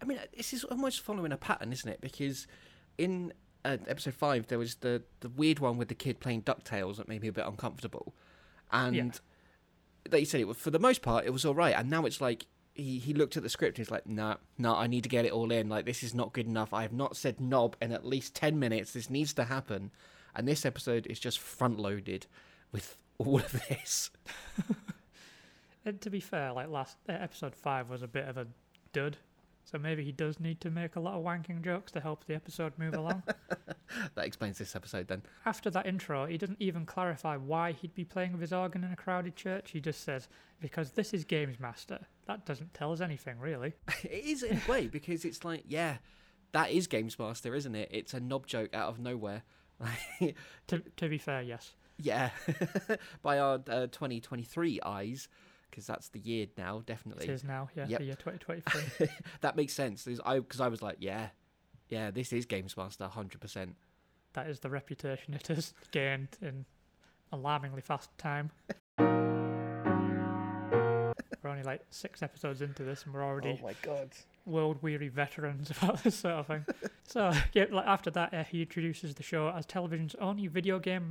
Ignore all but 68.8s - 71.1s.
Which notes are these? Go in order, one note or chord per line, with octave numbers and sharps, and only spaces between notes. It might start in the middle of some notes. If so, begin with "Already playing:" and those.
A#2 F#3 D#4 F#4 A#4
G#2 F#3 C#4 F#4
A#2 A#3 F#4 A#4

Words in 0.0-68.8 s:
I mean, this is almost following a pattern, isn't it? Because in uh, episode five, there was the the weird one with the kid playing Ducktales that made me a bit uncomfortable, and Yeah. you said, it was, for the most part it was all right. And now it's like he he looked at the script and he's like, nah, nah, I need to get it all in. Like this is not good enough. I have not said knob in at least ten minutes. This needs to happen, and this episode is just front loaded with all of this. And to be fair, like last uh, episode five was a bit of a dud, so maybe he does need to make a lot of wanking jokes to help the episode move along. That explains this episode then. After that intro, he doesn't even clarify why he'd be playing with his organ in a crowded church. He just says, "Because this is Games Master." That doesn't tell us anything, really. It is in a way because it's like, yeah, that is Games Master, isn't it? It's a knob joke out of nowhere. To to be fair, yes. yeah, by our uh, 2023 eyes, because that's the year now, definitely. is now, yeah, Yep. the year 2023. That makes sense. Because I, I was like, yeah, yeah, this is Games Master, 100%. that is the reputation it has gained in alarmingly fast time.